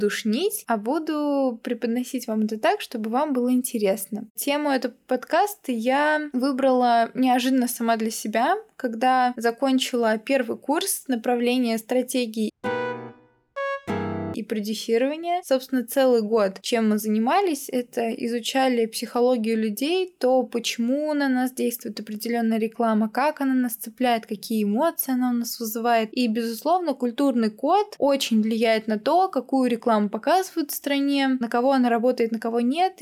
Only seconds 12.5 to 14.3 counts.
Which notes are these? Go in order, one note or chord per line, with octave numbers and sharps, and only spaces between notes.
B2 A#3 D#4 G4 B4
C#5
G2 E3 A#3 E4 G#4